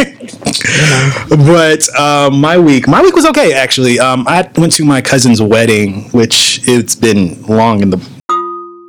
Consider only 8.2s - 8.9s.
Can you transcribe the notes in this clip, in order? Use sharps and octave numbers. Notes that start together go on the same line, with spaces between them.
F4 D#6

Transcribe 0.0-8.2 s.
Okay. but um, my week, my week was okay actually. Um, I went to my cousin's wedding, which it's been long in the